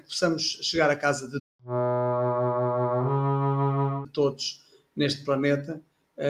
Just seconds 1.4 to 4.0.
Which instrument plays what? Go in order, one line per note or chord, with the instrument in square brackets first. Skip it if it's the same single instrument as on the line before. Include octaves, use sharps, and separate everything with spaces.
[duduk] B2
C#3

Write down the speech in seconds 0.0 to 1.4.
possamos chegar à casa de